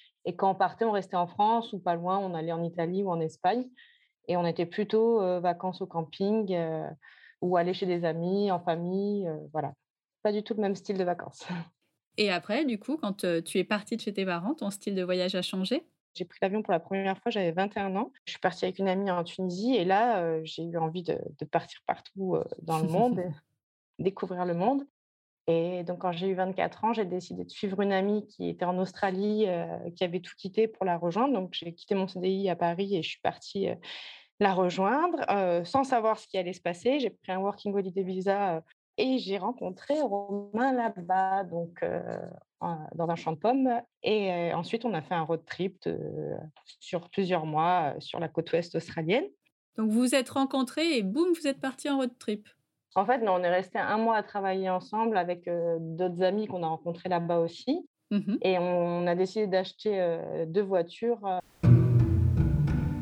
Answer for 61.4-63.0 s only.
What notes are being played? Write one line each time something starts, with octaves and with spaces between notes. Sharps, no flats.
B2 E4
F1 E4
C2 D3
B3 D4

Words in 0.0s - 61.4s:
Et quand on partait, on restait en France ou pas loin, on allait en Italie ou en Espagne. Et on était plutôt euh, vacances au camping ou aller chez des amis, en famille, voilà pas du tout le même style de vacances. Et après, du coup, quand euh, tu es partie de chez tes parents, ton style de voyage a changé? J'ai pris l'avion pour la première fois, j'avais 21 ans. Je suis partie avec une amie en Tunisie et là, euh, j'ai eu envie de, partir partout euh, dans le monde, découvrir le monde. Et donc, quand j'ai eu 24 ans, j'ai décidé de suivre une amie qui était en Australie, qui avait tout quitté pour la rejoindre. Donc, j'ai quitté mon CDI à Paris et je suis partie la rejoindre sans savoir ce qui allait se passer. J'ai pris un Working Holiday Visa et j'ai rencontré Romain là-bas, donc dans un champ de pommes. Et ensuite, on a fait un road trip sur plusieurs mois sur la côte ouest australienne. Donc, vous vous êtes rencontrés et boum, vous êtes partis en road trip. En fait, non, on est resté un mois à travailler ensemble avec d'autres amis qu'on a rencontrés là-bas aussi. Mmh et on a décidé d'acheter deux voitures